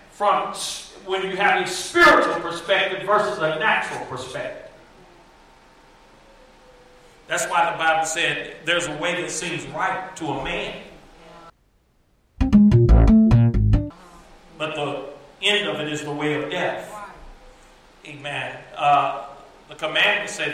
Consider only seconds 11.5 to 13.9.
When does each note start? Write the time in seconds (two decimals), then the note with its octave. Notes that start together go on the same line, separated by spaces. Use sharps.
12.41 C4
12.53 G#3
12.71 A#2
12.89 A1
13.07 A3
13.31 A#2
13.54 G#1
13.73 D4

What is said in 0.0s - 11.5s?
from when you have a spiritual perspective versus a natural perspective. That's why the Bible said there's a way that seems right to a man,